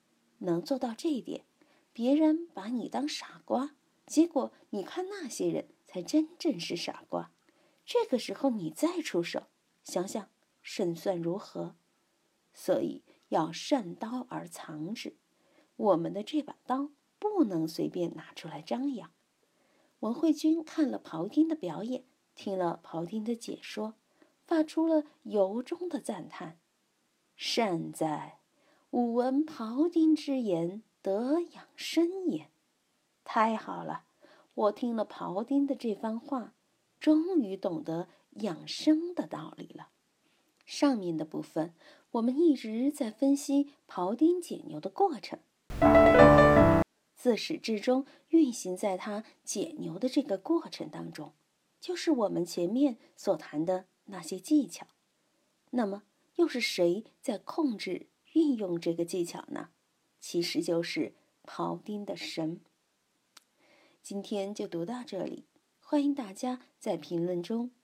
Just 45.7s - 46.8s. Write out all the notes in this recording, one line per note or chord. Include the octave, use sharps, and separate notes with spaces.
D2 D3 E5
E5
E5
B4
D2 D3 D5
D5
G2 E3 E5